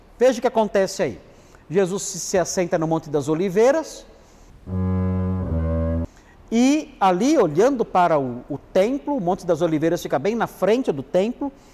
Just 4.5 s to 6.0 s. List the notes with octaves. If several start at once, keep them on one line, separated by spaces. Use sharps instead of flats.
F#2
E2